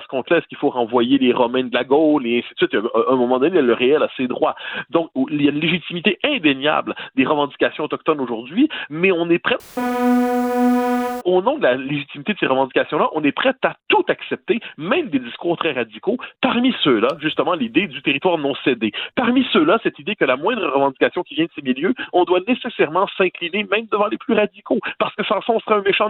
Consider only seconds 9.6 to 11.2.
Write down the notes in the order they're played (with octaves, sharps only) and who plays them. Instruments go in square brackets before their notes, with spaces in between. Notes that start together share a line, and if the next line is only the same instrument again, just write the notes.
[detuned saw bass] B3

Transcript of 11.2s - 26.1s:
au nom de la légitimité de ces revendications-là, on est prêt à tout accepter, même des discours très radicaux. Parmi ceux-là, justement, l'idée du territoire non cédé. Parmi ceux-là, cette idée que la moindre revendication qui vient de ces milieux, on doit nécessairement s'incliner même devant les plus radicaux, parce que sans ça, on serait un méchant